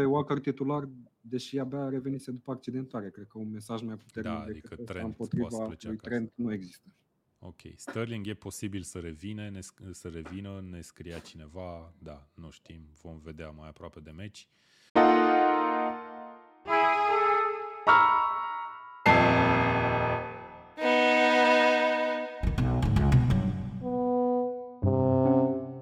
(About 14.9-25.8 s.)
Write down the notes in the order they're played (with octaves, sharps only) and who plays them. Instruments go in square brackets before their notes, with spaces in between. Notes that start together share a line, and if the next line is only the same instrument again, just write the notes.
[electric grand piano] A#3 D#4 F4 A4 D#5 F#5
[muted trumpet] E4 [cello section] G#4
[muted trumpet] A4
[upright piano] A#5 B5 C#6 E6 F6
D#1 F2 A5 C7
[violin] B3 D#4
[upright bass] D#3 F#3
B1
D2 G#2
C#2
B2
G2 F#3
[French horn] B3
[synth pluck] G2 [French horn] C3
[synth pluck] C#4 F#5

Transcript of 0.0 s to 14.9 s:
Walker titular, deși abia revenise după accidentare. Cred că un mesaj mai puternic Da, decât adică ăsta Trent împotriva poate să plece lui acasă. Trent nu există. Ok. Sterling e posibil să revină, ne, sc- să revină, ne scria cineva, da, nu știm, vom vedea mai aproape de meci.